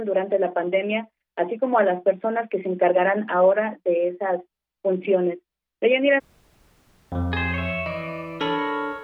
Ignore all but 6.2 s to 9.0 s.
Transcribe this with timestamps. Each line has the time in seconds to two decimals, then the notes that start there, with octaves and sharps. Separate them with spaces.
7.12 F2 F3
7.33 G#4 C5
7.54 C#5 E5
7.86 E3 D5 D#5
8.41 D4 A4 A#4 C#5 A5 B5